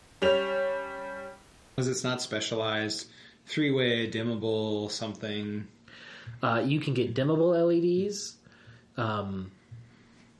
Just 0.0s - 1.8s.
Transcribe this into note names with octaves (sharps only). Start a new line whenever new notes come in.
G3 C#4 F7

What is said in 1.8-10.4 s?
as it's not specialized, three way, dimmable, something. Uh, you can get dimmable LEDs. Um,